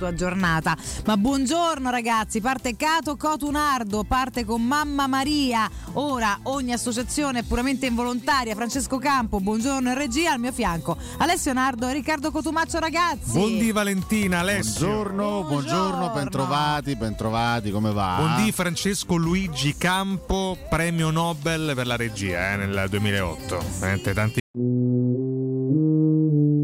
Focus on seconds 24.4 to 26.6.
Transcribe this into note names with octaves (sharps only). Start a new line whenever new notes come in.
B2
C3
D#3
D3